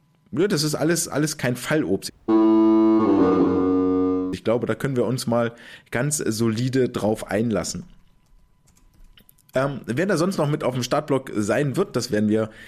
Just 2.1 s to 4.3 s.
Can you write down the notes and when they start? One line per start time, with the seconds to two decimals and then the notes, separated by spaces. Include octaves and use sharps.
2.28 A2
2.99 A2
3.06 G2
3.18 F#2
3.31 F#2
3.39 E2
3.44 F#2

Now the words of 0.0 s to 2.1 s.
ja, das ist alles, alles kein Fallobst.